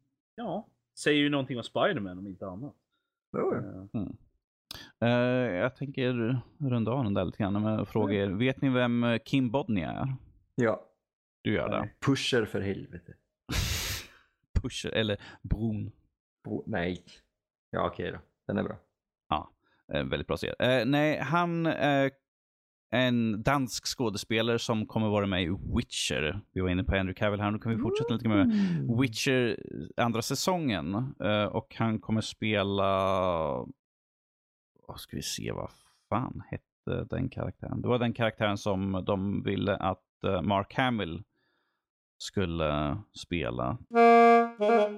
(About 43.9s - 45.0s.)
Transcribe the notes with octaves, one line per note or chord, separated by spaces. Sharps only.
A#3
G#3
A#3
G#3